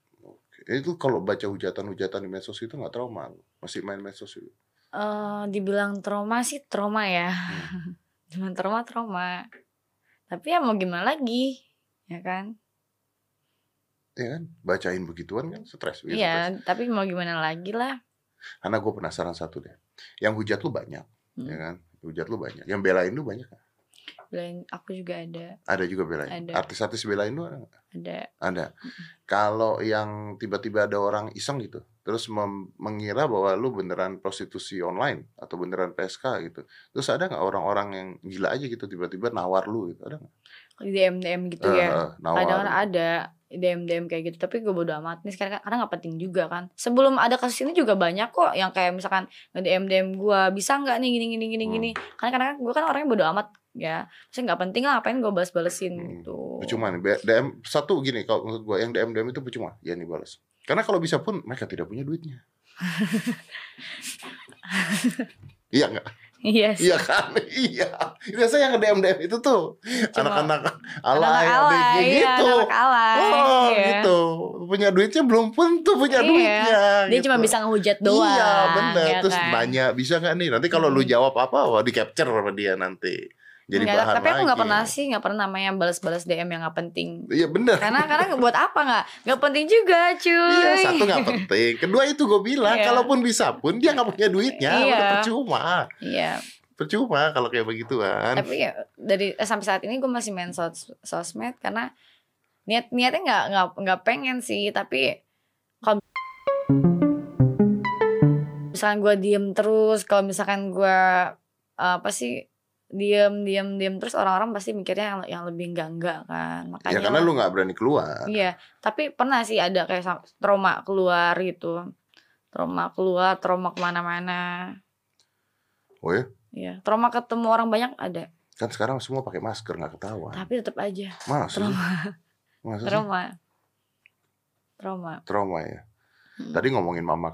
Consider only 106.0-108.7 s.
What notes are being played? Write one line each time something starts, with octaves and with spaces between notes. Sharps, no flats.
C6
C#5
C#3
F3
D4
C3
G#3
B5
A4
D3